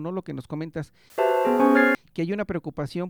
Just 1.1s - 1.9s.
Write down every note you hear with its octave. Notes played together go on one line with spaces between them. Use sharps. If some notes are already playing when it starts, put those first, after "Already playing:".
F#4 G4 B4 C5 E5 A5
B3 G#4
C#4 C5 G#5 C#6
C#5 F6 G#6 A6 C7